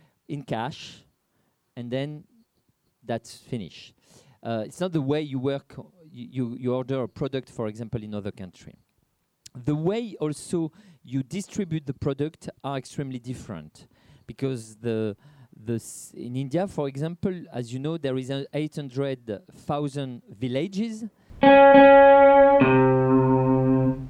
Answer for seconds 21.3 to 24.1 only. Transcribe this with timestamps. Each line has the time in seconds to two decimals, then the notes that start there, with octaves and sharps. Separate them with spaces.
21.43 C#4
21.74 C#4
22.61 C3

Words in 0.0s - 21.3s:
in cash, and then that's finished. Uh, it's not the way you work. You, you, you order a product, for example, in other country the way also you distribute the product are extremely different because the the in India, for example, as you know, there is 800,000 villages,